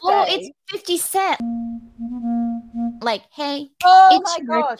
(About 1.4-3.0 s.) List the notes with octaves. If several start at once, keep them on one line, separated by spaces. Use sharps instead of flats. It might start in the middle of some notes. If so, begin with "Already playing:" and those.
Already playing: A#3
A#3
B3
A#3
A#3